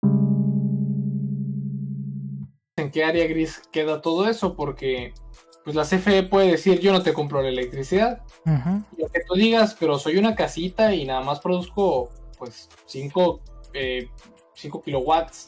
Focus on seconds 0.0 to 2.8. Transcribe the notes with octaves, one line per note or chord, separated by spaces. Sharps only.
C#3 G3 G#3